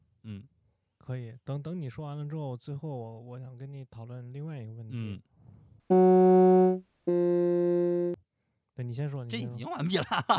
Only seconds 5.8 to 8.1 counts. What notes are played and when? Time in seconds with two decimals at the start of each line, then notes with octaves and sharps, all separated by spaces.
5.91 F#3
7.08 F3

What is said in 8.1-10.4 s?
对你先说，你这已经完毕了，